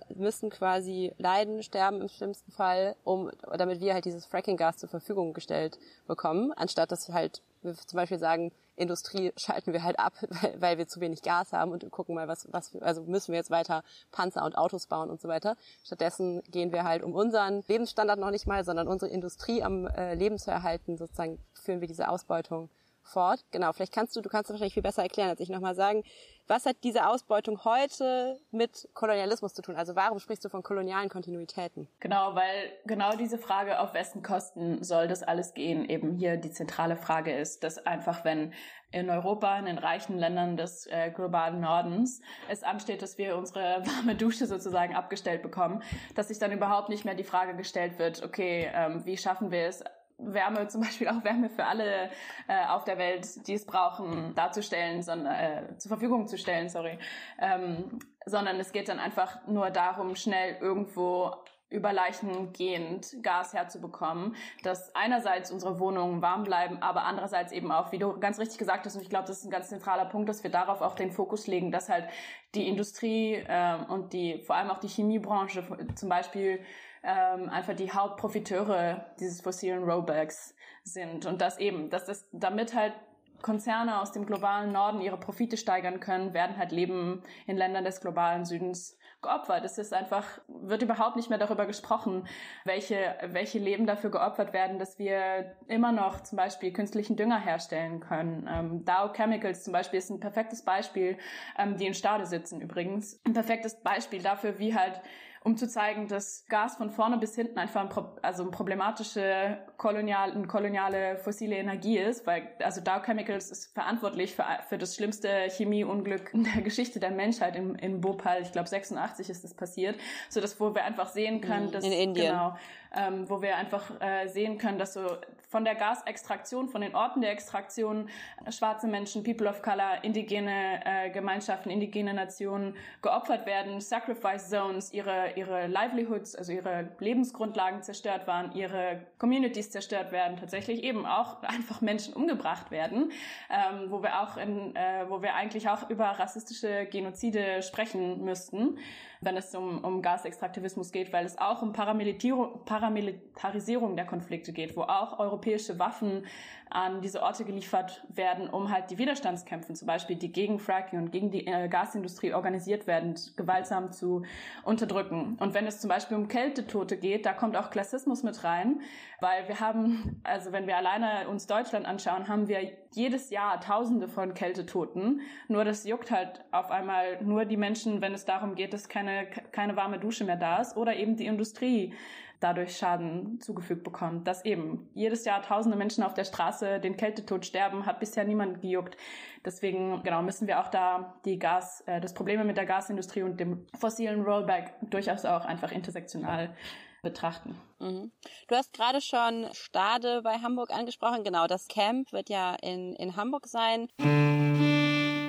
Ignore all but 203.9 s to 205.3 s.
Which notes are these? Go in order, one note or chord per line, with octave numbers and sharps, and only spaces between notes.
D3
D4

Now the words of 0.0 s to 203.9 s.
müssen quasi leiden, sterben im schlimmsten Fall, um, damit wir halt dieses Fracking-Gas zur Verfügung gestellt bekommen, anstatt dass halt wir zum Beispiel sagen, Industrie schalten wir halt ab, weil, weil wir zu wenig Gas haben und gucken mal, was, was, also müssen wir jetzt weiter Panzer und Autos bauen und so weiter. Stattdessen gehen wir halt um unseren Lebensstandard noch nicht mal, sondern unsere Industrie am äh, Leben zu erhalten, sozusagen führen wir diese Ausbeutung fort. Genau, vielleicht kannst du, du kannst wahrscheinlich viel besser erklären als ich nochmal sagen, was hat diese Ausbeutung heute mit Kolonialismus zu tun? Also warum sprichst du von kolonialen Kontinuitäten? Genau, weil genau diese Frage, auf wessen Kosten soll das alles gehen, eben hier die zentrale Frage ist, dass einfach wenn in Europa, in den reichen Ländern des äh, globalen Nordens, es ansteht, dass wir unsere warme Dusche sozusagen abgestellt bekommen, dass sich dann überhaupt nicht mehr die Frage gestellt wird, okay, ähm, wie schaffen wir es, Wärme, zum Beispiel auch Wärme für alle äh, auf der Welt, die es brauchen, darzustellen, sondern äh, zur Verfügung zu stellen, sorry. Ähm, sondern es geht dann einfach nur darum, schnell irgendwo über Leichen gehend Gas herzubekommen, dass einerseits unsere Wohnungen warm bleiben, aber andererseits eben auch, wie du ganz richtig gesagt hast, und ich glaube, das ist ein ganz zentraler Punkt, dass wir darauf auch den Fokus legen, dass halt die Industrie äh, und die vor allem auch die Chemiebranche zum Beispiel ähm, einfach die Hauptprofiteure dieses fossilen Rollbacks sind und dass eben, dass das damit halt Konzerne aus dem globalen Norden ihre Profite steigern können, werden halt Leben in Ländern des globalen Südens geopfert. Es ist einfach, wird überhaupt nicht mehr darüber gesprochen, welche, welche Leben dafür geopfert werden, dass wir immer noch zum Beispiel künstlichen Dünger herstellen können. Ähm, Dow Chemicals zum Beispiel ist ein perfektes Beispiel, ähm, die in Stade sitzen übrigens. Ein perfektes Beispiel dafür, wie halt um zu zeigen, dass Gas von vorne bis hinten einfach ein, also ein problematische kolonial, koloniale fossile Energie ist, weil also Dow Chemicals ist verantwortlich für, für das schlimmste Chemieunglück in der Geschichte der Menschheit in, in Bhopal. Ich glaube 86 ist das passiert, so dass wo wir einfach sehen können, dass in Indien. genau, ähm, wo wir einfach äh, sehen können, dass so von der Gasextraktion, von den Orten der Extraktion schwarze Menschen, People of Color, indigene äh, Gemeinschaften, indigene Nationen geopfert werden, Sacrifice Zones, ihre ihre Livelihoods, also ihre Lebensgrundlagen zerstört waren, ihre Communities zerstört werden, tatsächlich eben auch einfach Menschen umgebracht werden, ähm, wo wir auch in, äh, wo wir eigentlich auch über rassistische Genozide sprechen müssten, wenn es um, um Gasextraktivismus geht, weil es auch um Paramilitarisierung der Konflikte geht, wo auch europäische Waffen an diese Orte geliefert werden, um halt die Widerstandskämpfe, zum Beispiel die gegen Fracking und gegen die äh, Gasindustrie organisiert werden, gewaltsam zu unterdrücken. Und wenn es zum Beispiel um Kältetote geht, da kommt auch Klassismus mit rein, weil wir haben, also wenn wir alleine uns Deutschland anschauen, haben wir jedes Jahr Tausende von Kältetoten. Nur das juckt halt auf einmal nur die Menschen, wenn es darum geht, dass keine, keine warme Dusche mehr da ist oder eben die Industrie dadurch Schaden zugefügt bekommt. Dass eben jedes Jahr tausende Menschen auf der Straße den Kältetod sterben, hat bisher niemand gejuckt. Deswegen, genau, müssen wir auch da die Gas, äh, das Probleme mit der Gasindustrie und dem fossilen Rollback durchaus auch einfach intersektional betrachten. Mhm. Du hast gerade schon Stade bei Hamburg angesprochen. Genau, das Camp wird ja in, in Hamburg sein.